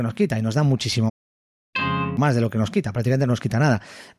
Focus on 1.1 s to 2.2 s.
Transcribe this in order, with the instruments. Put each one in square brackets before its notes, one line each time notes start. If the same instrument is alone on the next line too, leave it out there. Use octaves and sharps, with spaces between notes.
[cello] F2 C#3 [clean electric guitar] G#3 C5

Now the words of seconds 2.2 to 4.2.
más de lo que nos quita, prácticamente no nos quita nada.